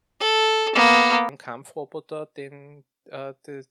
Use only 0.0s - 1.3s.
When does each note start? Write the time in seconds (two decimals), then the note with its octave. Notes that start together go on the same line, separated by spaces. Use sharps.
0.20 A4
0.75 A#3 B3